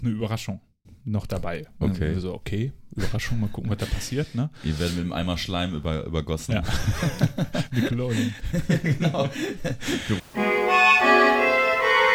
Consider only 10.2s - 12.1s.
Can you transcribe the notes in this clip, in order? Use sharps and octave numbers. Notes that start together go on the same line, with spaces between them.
G#3 B3 F#4 G#4
F#5 A5 C#6 D#6
B3 C#4 F#4 G#4 D5 E5
A4 C5 E5 F5
A4 B4 C5 A#5 C#6 F#6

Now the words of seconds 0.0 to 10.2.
eine Überraschung noch dabei. Okay. So, okay, Überraschung, mal gucken, was da passiert, ne? Die werden mit einem Eimer Schleim über, übergossen. Ja. Nickelodeon. genau. Du